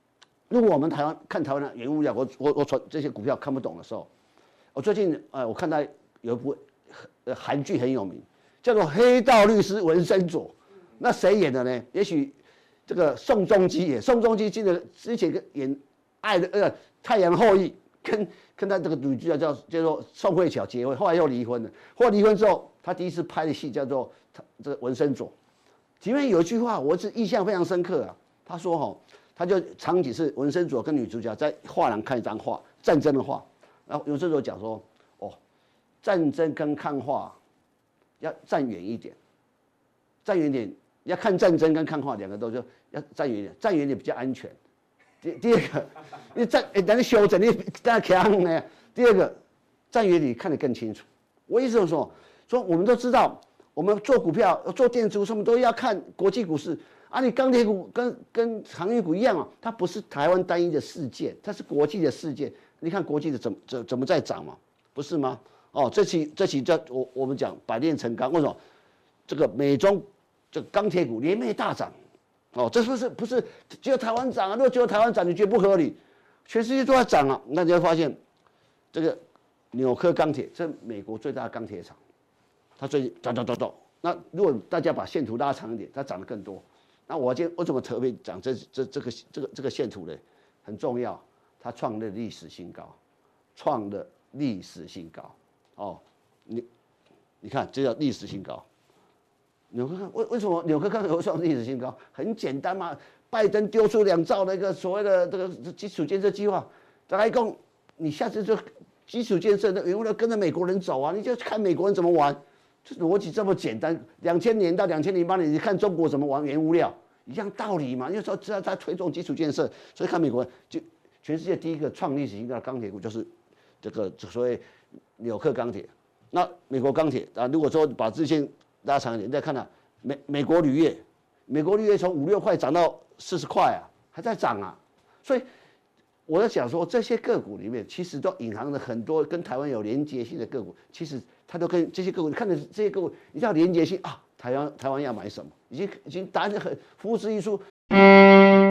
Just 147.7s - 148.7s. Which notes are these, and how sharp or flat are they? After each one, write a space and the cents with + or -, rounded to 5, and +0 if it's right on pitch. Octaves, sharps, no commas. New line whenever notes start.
G3 -5